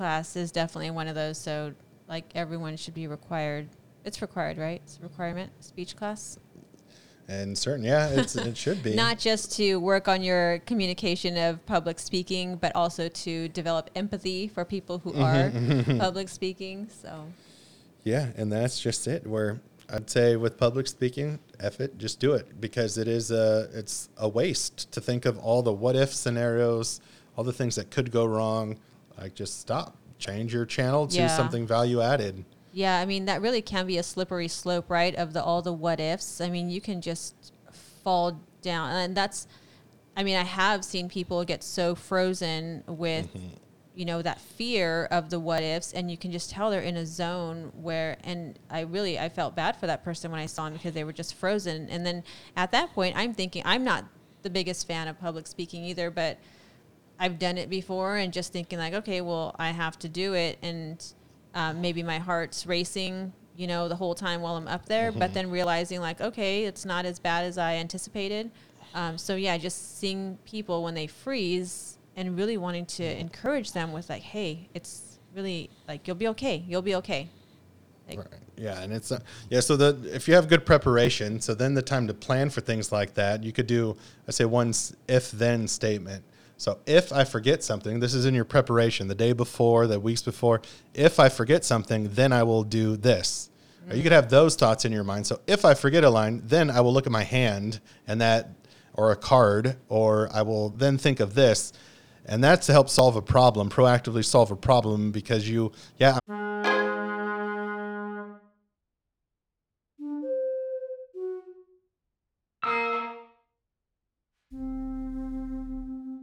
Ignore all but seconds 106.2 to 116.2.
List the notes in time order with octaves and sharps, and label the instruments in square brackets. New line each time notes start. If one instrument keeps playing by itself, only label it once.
[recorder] G#3
[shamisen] E4 G#4 C5
[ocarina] D4
C5
F#4
[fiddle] A#3 [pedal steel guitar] D#6 E6
[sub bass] D1 [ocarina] C4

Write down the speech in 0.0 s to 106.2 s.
class is definitely one of those. So like everyone should be required. It's required, right? It's a requirement. Speech class, And certain, yeah, it's, it should be. not just to work on your communication of public speaking, but also to develop empathy for people who Mm-hmm, are public speaking. So yeah, and that's just it. Where I'd say with public speaking, F it, just do it because it is a it's a waste to think of all the what if scenarios, all the things that could go wrong. Like just stop, change your channel to Yeah. something value added. yeah, I mean that really can be a slippery slope, right? Of the all the what ifs. I mean, you can just fall down, and that's. I mean, I have seen people get so frozen with mm-hmm. You know that fear of the what ifs and you can just tell they're in a zone where and i really i felt bad for that person when i saw them because they were just frozen. And then at that point i'm thinking i'm not the biggest fan of public speaking either but i've done it before and just thinking like okay well i have to do it. And um, maybe my heart's racing you know the whole time while i'm up there Mm-hmm. but then realizing like okay it's not as bad as i anticipated. Um, so yeah just seeing people when they freeze and really wanting to encourage them with like hey it's really like you'll be okay you'll be okay like, Right. Yeah, and it's uh, yeah. So the if you have good preparation, so then the time to plan for things like that, you could do I say one if then statement. So if I forget something, this is in your preparation the day before, the weeks before. If I forget something, then I will do this. Or you could have those thoughts in your mind. So if I forget a line, then I will look at my hand and that, or a card, or I will then think of this. And that's to help solve a problem, proactively solve a problem because you, yeah, I